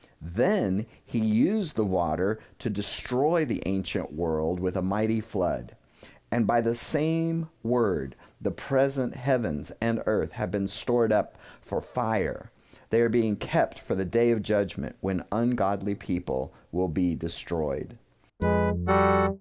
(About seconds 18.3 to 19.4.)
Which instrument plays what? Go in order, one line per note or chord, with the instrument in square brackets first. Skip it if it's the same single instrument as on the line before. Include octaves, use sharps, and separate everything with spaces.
[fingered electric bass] F2 [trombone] G#3 [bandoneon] B4
[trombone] G3 [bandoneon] F#4 A4 F#5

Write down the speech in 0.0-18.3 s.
Then he used the water to destroy the ancient world with a mighty flood. And by the same word, the present heavens and earth have been stored up for fire. They are being kept for the day of judgment when ungodly people will be destroyed.